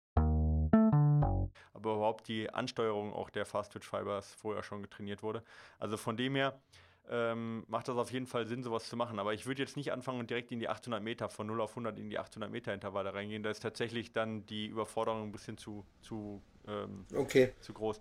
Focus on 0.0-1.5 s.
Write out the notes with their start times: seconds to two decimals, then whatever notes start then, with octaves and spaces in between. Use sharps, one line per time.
0.17 D#2
0.73 A3
0.92 D3
1.22 F#1